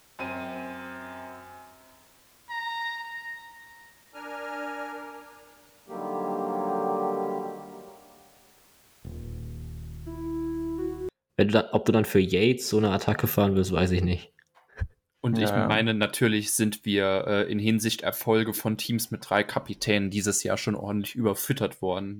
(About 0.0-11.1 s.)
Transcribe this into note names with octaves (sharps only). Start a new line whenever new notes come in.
F#2 C4 D#7
A#5
D4 A#4 G#5 F6
D3 D#3 F#3 G3 A#3 G4
D#1
E4
F#4